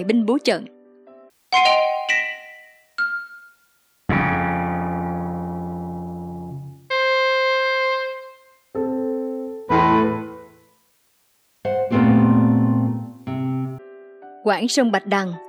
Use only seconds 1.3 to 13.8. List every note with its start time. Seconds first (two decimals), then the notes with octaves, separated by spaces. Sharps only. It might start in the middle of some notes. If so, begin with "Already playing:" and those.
1.53 F#5 C6 C7 D#7
1.65 D#5 F#5 G5 D7 F7 G7
2.09 A#6 B6 D7 E7 F#7
2.98 F6
4.09 F2 C#3
6.91 C5
8.75 C4 A4
9.70 E2 A2 B4 C6
11.65 C5 F#5
11.90 A#2 A3 B3 C4 F#4 G4
13.27 C3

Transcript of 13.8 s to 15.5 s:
Quảng sông Bạch Đằng